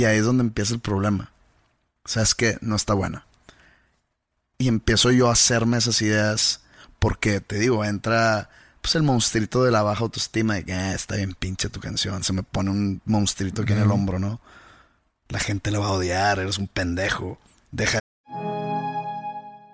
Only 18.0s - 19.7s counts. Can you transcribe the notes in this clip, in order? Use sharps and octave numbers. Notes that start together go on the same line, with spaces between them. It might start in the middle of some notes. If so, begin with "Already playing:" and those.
C3 E3 G#3 G#5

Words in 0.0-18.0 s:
ahí es donde empieza el problema. O sea, es que no está buena. Y empiezo yo a hacerme esas ideas porque, te digo, entra pues el monstruito de la baja autoestima de que "Ah, está bien pinche tu canción. Se me pone un monstruito aquí en el hombro, ¿no? La gente le va a odiar, eres un pendejo. Deja